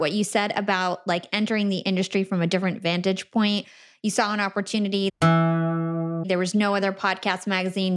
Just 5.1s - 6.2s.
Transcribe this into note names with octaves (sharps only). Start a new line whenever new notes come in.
E3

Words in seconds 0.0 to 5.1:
What you said about like entering the industry from a different vantage point. You saw an opportunity.